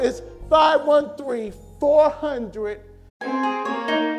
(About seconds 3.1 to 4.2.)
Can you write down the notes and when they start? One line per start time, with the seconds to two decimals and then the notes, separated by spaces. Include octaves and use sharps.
3.21 C4 G#5
3.43 G#4
3.65 A#3 C#5
3.88 D#4